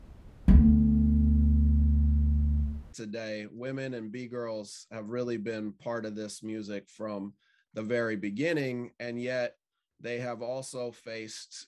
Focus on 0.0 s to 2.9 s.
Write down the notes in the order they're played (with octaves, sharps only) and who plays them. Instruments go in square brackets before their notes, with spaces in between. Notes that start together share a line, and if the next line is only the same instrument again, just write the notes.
[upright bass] D2 B3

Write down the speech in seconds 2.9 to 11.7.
today. Women and B girls have really been part of this music from the very beginning, and yet they have also faced